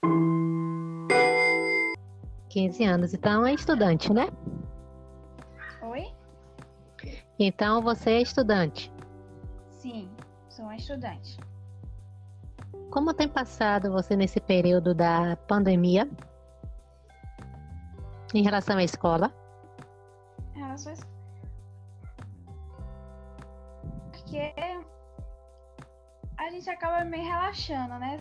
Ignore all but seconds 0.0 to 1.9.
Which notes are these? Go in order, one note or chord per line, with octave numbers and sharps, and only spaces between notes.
E3 C6
E4 G4 A4 B4 F#5 C7